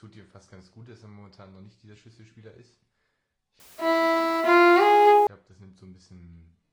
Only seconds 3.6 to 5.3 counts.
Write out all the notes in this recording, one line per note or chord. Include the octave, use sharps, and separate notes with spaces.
E4
F4
G#4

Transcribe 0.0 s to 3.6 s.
tut dir fast ganz gut, dass er momentan noch nicht dieser Schlüsselspieler ist. Ich